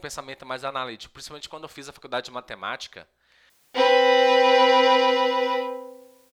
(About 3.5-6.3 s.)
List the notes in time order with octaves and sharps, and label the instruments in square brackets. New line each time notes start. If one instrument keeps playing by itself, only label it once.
[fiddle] C4 B4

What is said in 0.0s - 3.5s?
pensamento mais analítico. Principalmente quando eu fiz a faculdade de matemática,